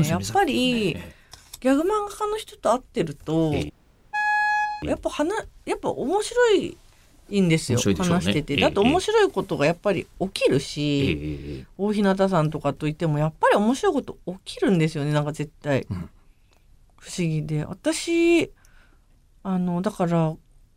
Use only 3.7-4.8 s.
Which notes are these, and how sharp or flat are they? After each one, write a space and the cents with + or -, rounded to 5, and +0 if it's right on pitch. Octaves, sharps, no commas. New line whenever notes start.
G#5 +20